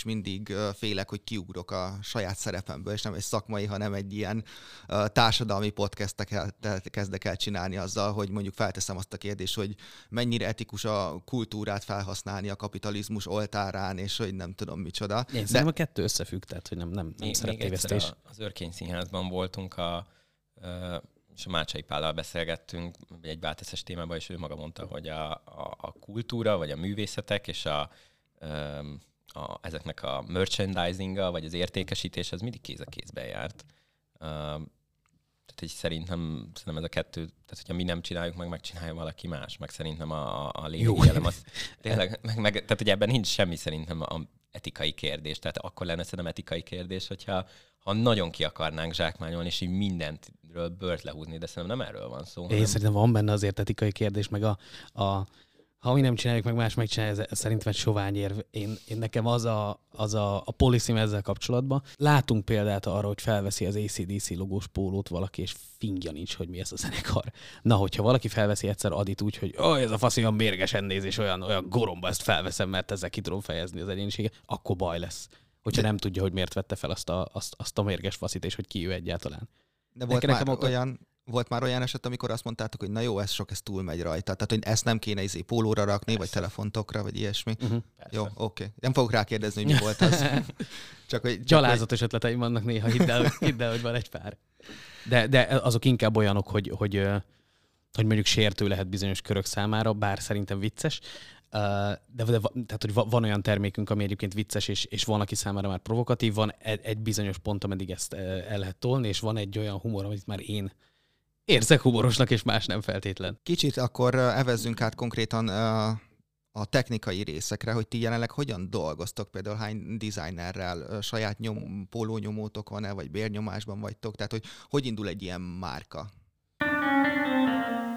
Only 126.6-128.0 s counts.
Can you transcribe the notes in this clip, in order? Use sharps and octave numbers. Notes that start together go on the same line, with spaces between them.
D4
C#4
D4
C4
A#3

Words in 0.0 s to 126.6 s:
mindig félek, hogy kiugrok a saját szerepemből, és nem egy szakmai, hanem egy ilyen társadalmi podcastet kezdek el csinálni azzal, hogy mondjuk felteszem azt a kérdést, hogy mennyire etikus a kultúrát felhasználni a kapitalizmus oltárán, és hogy nem tudom micsoda. Én De... a kettő összefügg, tehát hogy nem, nem, nem szereptévesztés. Az Örkény Színházban voltunk a és a Mácsai Pállal beszélgettünk egy válteszes témában, és ő maga mondta, hogy a, a, a kultúra, vagy a művészetek és a, a, ezeknek a merchandisinga, vagy az értékesítés, az mindig kéz a kézben járt. Tehát így szerintem, szerintem ez a kettő, tehát hogyha mi nem csináljuk, meg megcsinálja valaki más, meg szerintem a, a lényegi elem az tényleg, meg, meg, tehát hogy ebben nincs semmi szerintem a etikai kérdés, tehát akkor lenne szerintem etikai kérdés, hogyha ha nagyon ki akarnánk zsákmányolni, és így mindentről bört lehúzni, de szerintem nem erről van szó. Én hanem... szerintem van benne azért etikai kérdés, meg a, a ha mi nem csináljuk, meg más megcsinálja, ez szerintem egy sovány érv. Én, én nekem az a, az a, a policy ezzel kapcsolatban. Látunk példát arra, hogy felveszi az ACDC logós pólót valaki, és fingja nincs, hogy mi ez a zenekar. Na, hogyha valaki felveszi egyszer adit úgy, hogy oh, ez a fasz olyan mérgesen néz, és olyan, olyan goromba ezt felveszem, mert ezzel ki tudom fejezni az egyéniséget, akkor baj lesz. Hogyha De... nem tudja, hogy miért vette fel azt a, azt, azt a mérges faszit, és hogy ki ő egyáltalán. De volt nekem, már nekem olyan, volt már olyan eset, amikor azt mondtátok, hogy na jó, ez sok, ez túlmegy rajta. Tehát, hogy ezt nem kéne izé pólóra rakni, Persze. vagy telefontokra, vagy ilyesmi. Uh-huh. Jó, oké. Okay. Nem fogok rákérdezni, hogy mi volt az. csak, hogy, csak Gyalázatos hogy... ötleteim vannak néha, hidd el, hidd el, hogy van egy pár. De, de azok inkább olyanok, hogy, hogy, hogy mondjuk sértő lehet bizonyos körök számára, bár szerintem vicces. De, de tehát, hogy van olyan termékünk, ami egyébként vicces, és, és van, aki számára már provokatív, van egy, bizonyos pont, ameddig ezt el lehet tolni, és van egy olyan humor, amit már én érzek humorosnak, és más nem feltétlen. Kicsit akkor evezzünk át konkrétan a technikai részekre, hogy ti jelenleg hogyan dolgoztok, például hány designerrel, saját nyom, pólónyomótok van-e, vagy bérnyomásban vagytok, tehát hogy hogy indul egy ilyen márka?